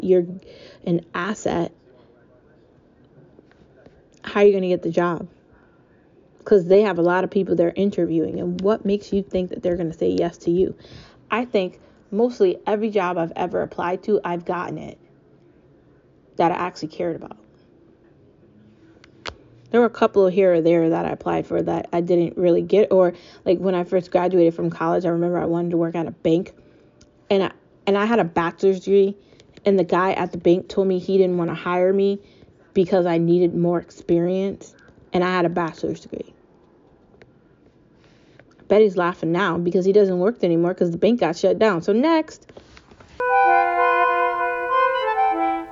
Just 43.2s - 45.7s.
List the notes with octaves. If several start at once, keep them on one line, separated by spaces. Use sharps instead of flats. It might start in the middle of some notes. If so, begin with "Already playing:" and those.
Already playing: B4
G5
F4
B4 C6
F4
B4
C5 C6
B5
A4 A5
G5
E4
G5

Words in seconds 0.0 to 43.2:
you're an asset, how are you going to get the job? Because they have a lot of people they're interviewing, and what makes you think that they're going to say yes to you? I think mostly every job I've ever applied to, I've gotten it that I actually cared about there were a couple here or there that I applied for that I didn't really get. Or like when I first graduated from college, I remember I wanted to work at a bank, and I and I had a bachelor's degree, and the guy at the bank told me he didn't want to hire me because I needed more experience, and I had a bachelor's degree. I bet he's laughing now because he doesn't work anymore because the bank got shut down. So next